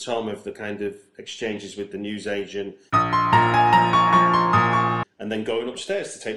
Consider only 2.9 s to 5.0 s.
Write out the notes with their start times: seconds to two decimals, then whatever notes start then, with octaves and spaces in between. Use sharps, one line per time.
2.92 A#1 D#6
3.13 C6
3.32 A#2 A#5
3.54 G#5
3.73 F3 A#5
3.93 C#6
4.13 F3 C#6
4.33 C6
4.53 A#2 D#6
4.73 C#6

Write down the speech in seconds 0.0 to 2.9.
Tom of the kind of exchanges with the newsagent,